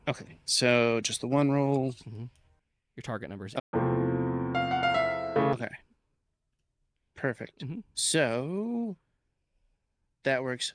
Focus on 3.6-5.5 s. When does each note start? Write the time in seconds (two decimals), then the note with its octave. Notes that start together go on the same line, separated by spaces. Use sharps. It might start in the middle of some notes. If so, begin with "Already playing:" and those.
3.73 E2 C3 F3 A3 C4
4.55 F5
4.71 F#5
4.83 F5
4.94 E5
5.36 C#3 E3 A3